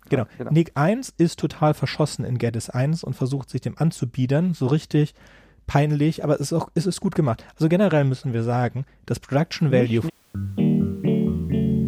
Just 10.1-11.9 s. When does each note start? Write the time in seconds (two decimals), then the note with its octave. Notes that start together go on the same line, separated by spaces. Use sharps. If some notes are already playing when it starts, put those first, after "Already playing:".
10.35 G2
10.58 D#3 G3 A#3
10.80 F#2
11.04 D3 F#3 A3
11.27 E2
11.50 C#3 F#3 A3